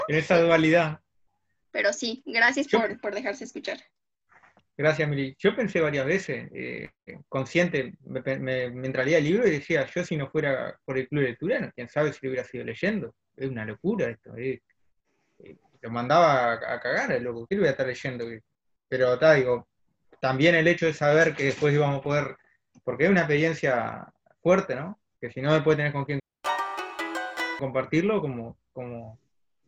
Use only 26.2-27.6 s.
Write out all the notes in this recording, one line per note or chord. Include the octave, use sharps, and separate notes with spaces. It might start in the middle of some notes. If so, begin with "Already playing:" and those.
D3 G3 F#5 A#5
G4
F#4 G#4
G#3 E4 G#4
C5 F#5
B3 E4 B4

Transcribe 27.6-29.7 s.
compartirlo, como como,